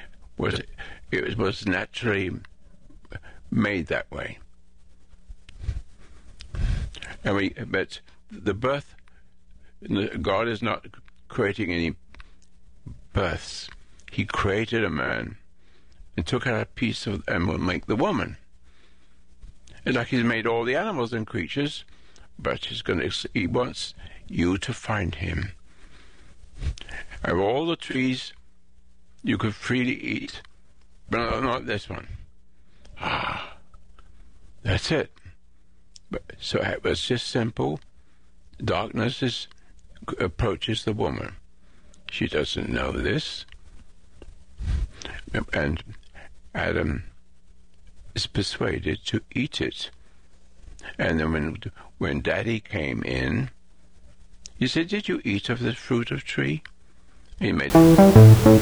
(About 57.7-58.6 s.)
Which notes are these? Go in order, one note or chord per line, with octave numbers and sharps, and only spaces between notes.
E3
G3
A2
A2